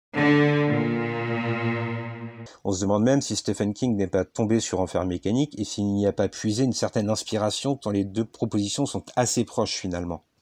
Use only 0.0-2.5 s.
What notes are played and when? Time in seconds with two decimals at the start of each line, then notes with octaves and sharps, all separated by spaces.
0.15 D3
0.68 A#2